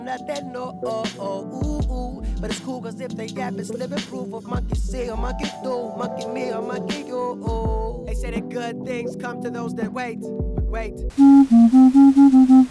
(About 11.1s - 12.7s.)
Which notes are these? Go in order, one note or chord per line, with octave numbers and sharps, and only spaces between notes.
C#4
A#3
C4
C#4
C#4
C4
C4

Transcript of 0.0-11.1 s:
nothing, no. Oh, oh, ooh, ooh. But it's cool, cause if they yap is living proof of monkey see, or monkey do, monkey meal, monkey oh, oh. They say that good things come to those that wait. But wait,